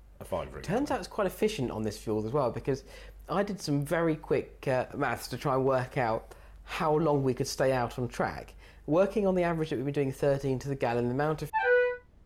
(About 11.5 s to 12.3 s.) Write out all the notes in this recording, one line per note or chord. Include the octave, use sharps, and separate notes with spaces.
A5
G5
B4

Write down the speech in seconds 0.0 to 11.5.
a fiver. a Turns out it's quite efficient on this fuel as well because I did some very quick uh, maths to try and work out how long we could stay out on track. Working on the average that we've been doing 13 to the gallon, the amount of